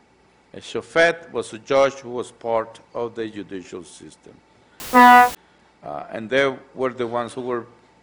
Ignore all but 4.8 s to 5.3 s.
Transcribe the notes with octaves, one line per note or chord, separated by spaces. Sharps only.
B3